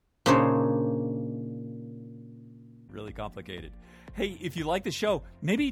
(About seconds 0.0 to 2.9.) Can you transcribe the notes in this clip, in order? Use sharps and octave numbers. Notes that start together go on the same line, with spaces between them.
A#2 C#3 D4 D#4 C5 C#5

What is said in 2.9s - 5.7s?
really complicated. Hey, if you like the show, maybe